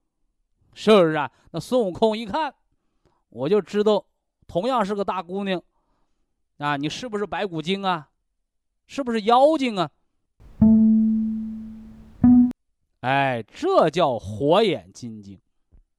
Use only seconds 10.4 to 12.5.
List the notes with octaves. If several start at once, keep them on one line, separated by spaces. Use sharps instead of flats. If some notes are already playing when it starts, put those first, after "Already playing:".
A3
B3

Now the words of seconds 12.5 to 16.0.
哎，这叫火眼金睛。